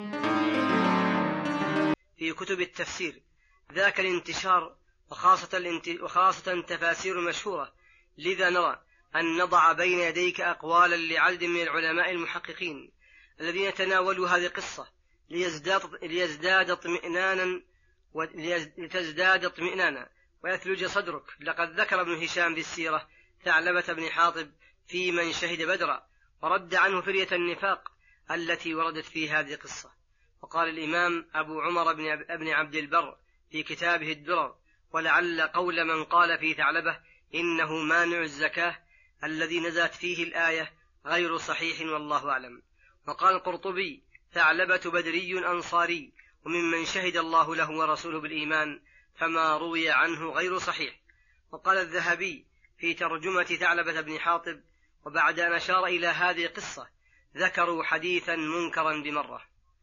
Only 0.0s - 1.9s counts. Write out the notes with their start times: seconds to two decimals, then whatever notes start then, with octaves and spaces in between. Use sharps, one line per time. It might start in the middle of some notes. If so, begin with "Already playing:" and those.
Already playing: G#3
0.13 D4
0.23 A2 D#4
0.54 C4
0.69 F#3 A3
0.84 D4
1.14 D#2
1.45 D4
1.61 D#3 G3
1.76 D#4